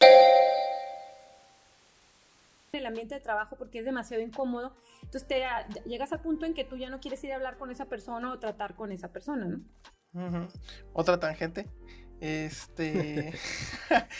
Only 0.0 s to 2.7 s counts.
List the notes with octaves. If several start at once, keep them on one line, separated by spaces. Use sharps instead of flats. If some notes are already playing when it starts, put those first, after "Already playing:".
C5 C#5 D#5 F5 G5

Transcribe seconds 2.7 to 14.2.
el ambiente de trabajo porque es demasiado incómodo. Entonces te, llegas al punto en que tú ya no quieres ir a hablar con esa persona o tratar con esa persona, ¿no? Otra tangente. Este.